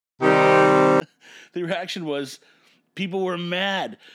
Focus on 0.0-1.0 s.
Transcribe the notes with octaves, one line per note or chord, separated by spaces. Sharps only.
C3 D#3 G3 C4 D#4 G4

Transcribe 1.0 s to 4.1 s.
the reaction was people were mad.